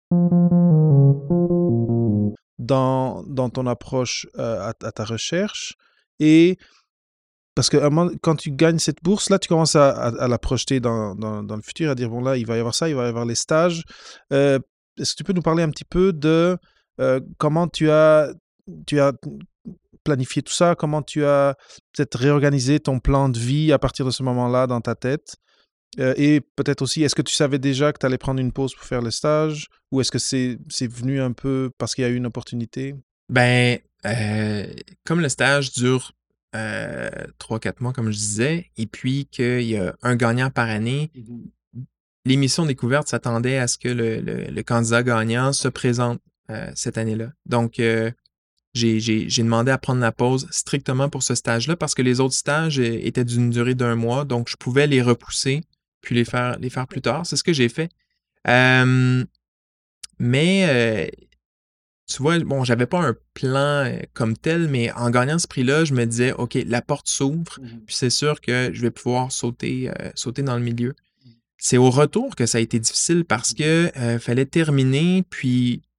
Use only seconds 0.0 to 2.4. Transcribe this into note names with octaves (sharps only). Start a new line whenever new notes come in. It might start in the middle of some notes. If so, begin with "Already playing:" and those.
F3
F3
F3
D#3
C#3
F3
F3
A#2
A#2
G#2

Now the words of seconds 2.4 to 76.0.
dans, ton approche à, ta recherche? Et parce que quand tu gagnes cette bourse, là, tu commences à, la projeter dans, le futur, à dire, bon, là, il va y avoir ça, il va y avoir les stages. Est-ce que tu peux nous parler un petit peu de comment tu as planifié tout ça? Comment tu as peut-être réorganisé ton plan de vie à partir de ce moment-là dans ta tête? Euh, Et peut-être aussi, est-ce que tu savais déjà que tu allais prendre une pause pour faire le stage Ou est-ce que c'est venu un peu parce qu'il y a eu une opportunité? Ben, euh, comme le stage dure euh, 3-4 mois, comme je disais, et puis qu'il y a un gagnant par année, mmh l'émission découverte s'attendait à ce que le, le, candidat gagnant se présente euh, cette année-là. Donc, j'ai demandé à prendre la pause strictement pour ce stage-là parce que les autres stages étaient d'une durée d'un mois, donc je pouvais les repousser puis les faire, les faire plus tard. C'est ce que j'ai fait. mais euh, tu vois, bon, j'avais pas un plan euh, comme tel, mais en gagnant ce prix-là, je me disais, OK, la porte s'ouvre, mmh puis c'est sûr que je vais pouvoir sauter, euh, sauter dans le milieu. Mmh. C'est au retour que ça a été difficile parce que fallait terminer, puis